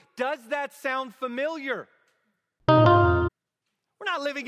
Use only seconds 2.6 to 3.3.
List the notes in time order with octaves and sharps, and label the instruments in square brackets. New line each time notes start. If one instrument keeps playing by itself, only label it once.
[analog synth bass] C3 [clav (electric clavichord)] D#4
[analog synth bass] A#2
[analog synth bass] G#2 [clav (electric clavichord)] F4
[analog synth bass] F2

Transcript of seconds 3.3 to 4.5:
We're not living